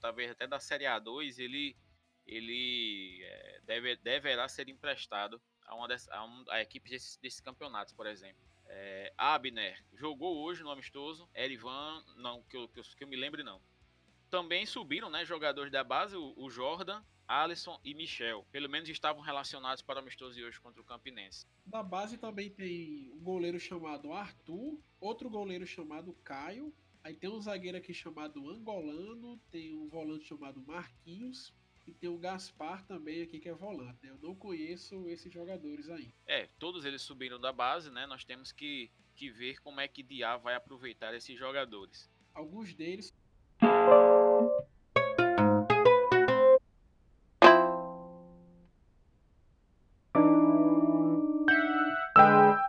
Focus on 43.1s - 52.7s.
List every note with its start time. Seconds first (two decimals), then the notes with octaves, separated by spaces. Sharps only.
43.62 A#3 G#4
43.88 C5 D5
44.96 C#5
45.18 F4
45.38 G#2
45.70 G#4
45.85 B4
46.12 F#4
46.28 C4
47.42 F3 C4 E4
50.15 E3 D4 D#4 D6
51.48 E5 F#5 G6
52.16 D3 G#3 B4 G5 E6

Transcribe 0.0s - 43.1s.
talvez até da Série A2, ele, ele é, deve, deverá ser emprestado a uma, das, a, um, a equipe desses, desses campeonatos, por exemplo. É, Abner jogou hoje no amistoso, Erivan, não, que eu, que eu, que eu me lembre não. Também subiram né, jogadores da base, o, o Jordan Alisson e Michel. Pelo menos estavam relacionados para o amistoso de hoje contra o Campinense. Da base também tem um goleiro chamado Arthur, outro goleiro chamado Caio. Aí tem um zagueiro aqui chamado Angolano, tem um volante chamado Marquinhos e tem o Gaspar também aqui que é volante. Né? Eu não conheço esses jogadores ainda. É, todos eles subiram da base, né? Nós temos que, que ver como é que Diá vai aproveitar esses jogadores alguns deles